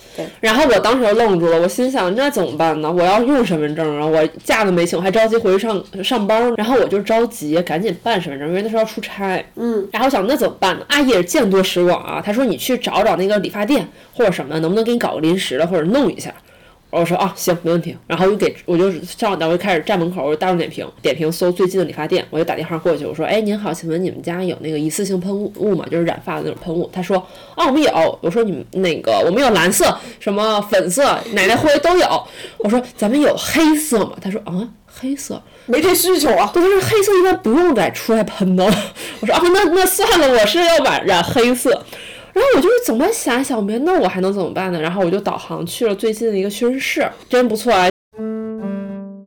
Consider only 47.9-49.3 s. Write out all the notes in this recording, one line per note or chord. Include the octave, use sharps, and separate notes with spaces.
A3
G3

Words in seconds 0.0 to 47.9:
对。然后我当时就愣住了，我心想，那怎么办呢？我要用身份证啊，我假都没请，我还着急回去上上班。然后我就着急，赶紧办身份证，因为那时候要出差。嗯。然后我想，那怎么办呢？阿姨也是见多识广啊，她说你去找找那个理发店或者什么，能不能给你搞个临时的，或者弄一下。我说啊，行，没问题。然后我就给我就上单位开始站门口，我就大众点评，点评搜最近的理发店，我就打电话过去，我说，哎，您好，请问你们家有那个一次性喷雾吗？就是染发的那种喷雾。他说，啊，我们有。我说你们那个我们有蓝色、什么粉色、奶奶灰都有。我说咱们有黑色吗？他说啊，黑色没这需求啊。他说黑色一般不用再出来喷的。我说啊，那那算了，我是要染染黑色。然后我就是怎么想想没，那我还能怎么办呢？然后我就导航去了最近的一个屈臣氏，真不错啊！